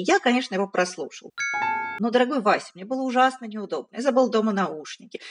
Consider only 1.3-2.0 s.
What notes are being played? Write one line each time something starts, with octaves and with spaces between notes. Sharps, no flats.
F6 G#6 C#7
G#5
A5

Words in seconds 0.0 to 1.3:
Я, конечно, его прослушал.